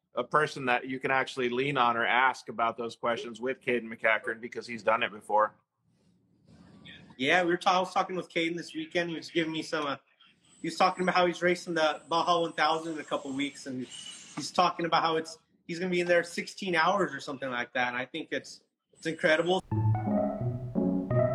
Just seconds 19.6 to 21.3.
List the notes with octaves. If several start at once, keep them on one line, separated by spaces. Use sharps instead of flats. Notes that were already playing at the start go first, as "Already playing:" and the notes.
A2 A5
F#5
G#3 C#4 D#5
E5
B2
F#3 A3 C#4
B2 D#5
E5